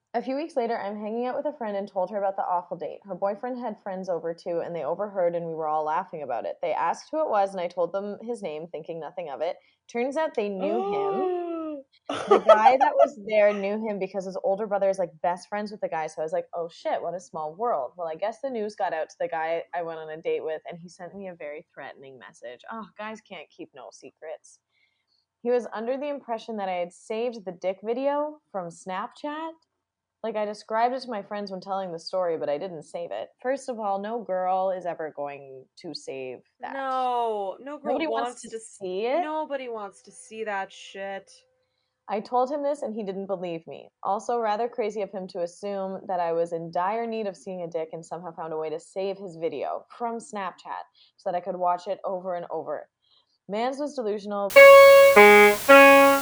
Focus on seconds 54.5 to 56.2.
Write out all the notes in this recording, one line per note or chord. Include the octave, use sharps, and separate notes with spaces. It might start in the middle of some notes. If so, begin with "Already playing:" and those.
C#5
G#3
C#4